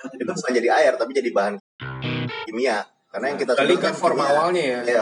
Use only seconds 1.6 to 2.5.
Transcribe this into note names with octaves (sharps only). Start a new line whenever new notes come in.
C2
B2 D#3
A4 A#4